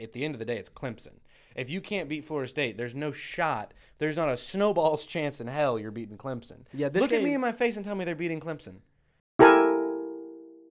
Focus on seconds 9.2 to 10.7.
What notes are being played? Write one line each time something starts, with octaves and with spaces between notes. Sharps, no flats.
E4 G4 A4 A#4 G#5